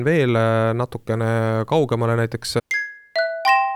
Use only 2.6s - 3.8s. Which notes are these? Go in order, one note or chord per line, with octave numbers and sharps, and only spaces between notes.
G#6 C7
E5 F#6
G5 C6 A#6 E7